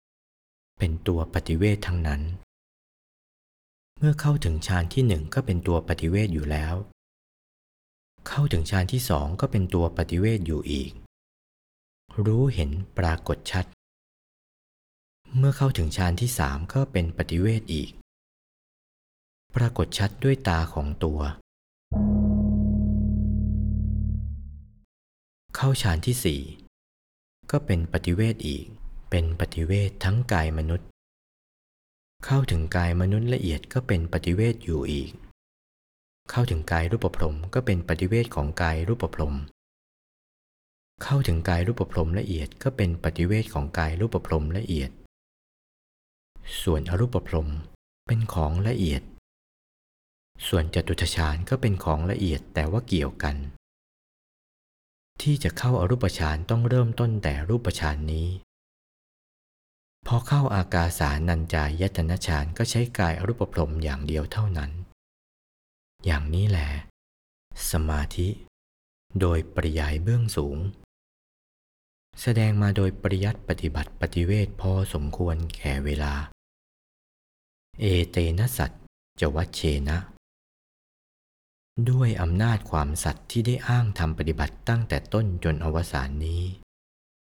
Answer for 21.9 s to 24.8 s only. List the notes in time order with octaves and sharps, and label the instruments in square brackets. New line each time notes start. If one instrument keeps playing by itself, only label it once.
[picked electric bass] D1 G#3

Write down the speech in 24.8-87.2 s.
เข้าฌานที่สี่ก็เป็นปฏิเวทอีกเป็นปฏิเวททั้งกายมนุษย์เข้าถึงกายมนุษย์ละเอียดก็เป็นปฏิเวทอยู่อีกเข้าถึงกายรูปพรมก็เป็นปฏิเวทของกายรูปพรมเข้าถึงกายรูปพรมละเอียดก็เป็นปฏิเวทของกายรูปพรมละเอียดส่วนอรูปพรมเป็นของละเอียดส่วนจตุทชาญก็เป็นของละเอียดแต่ว่าเกี่ยวกันที่จะเข้าอารูปฌานต้องเริ่มต้นแต่รูปฌานนี้พอเข้าอากาสานัญจายตนะฌานก็ใช้กายอรูปพรมอย่างเดียวเท่านั้นอย่างนี้แหละสมาธิโดยปริยายเบื้องสูงแสดงมาโดยปริยัติปฏิบัติปฏิเวทพอสมควรแก่เวลาเอเตนะสัตจวัชเชนะด้วยอำนาจความสัตย์ที่ได้อ้างทำปฏิบัติตั้งแต่ต้นจนอวสานนี้